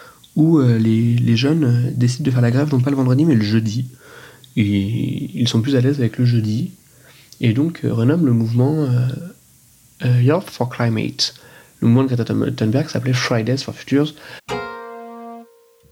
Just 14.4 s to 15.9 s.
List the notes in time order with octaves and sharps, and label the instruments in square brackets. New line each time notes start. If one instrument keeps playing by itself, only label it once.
[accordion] A#3 [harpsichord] B3 G#4 D6 [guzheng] A#4 C5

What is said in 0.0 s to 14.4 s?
où les, jeunes décident de faire la grève, non pas le vendredi, mais le jeudi. Et ils sont plus à l'aise avec le jeudi et donc euh, renomme le mouvement Youth for Climate. Le mouvement de Greta Thun- Thunberg s'appelait Fridays for Futures.